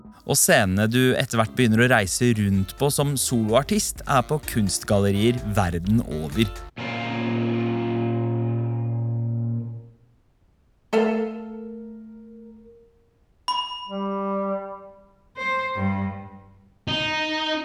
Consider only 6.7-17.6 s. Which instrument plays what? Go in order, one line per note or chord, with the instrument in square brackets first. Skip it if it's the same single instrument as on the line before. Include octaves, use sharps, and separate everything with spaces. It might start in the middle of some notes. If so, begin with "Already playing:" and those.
[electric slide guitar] A#2 C#4 F4 A#4 C5 F5
[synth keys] A3 A#4 [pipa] A4 E5 F5
[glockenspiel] B5
[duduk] G3
[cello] C5
G2
[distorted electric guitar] D#4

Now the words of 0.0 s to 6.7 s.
Og scenene du etter hvert begynner å reise rundt på som soloartist, er på kunstgallerier verden over.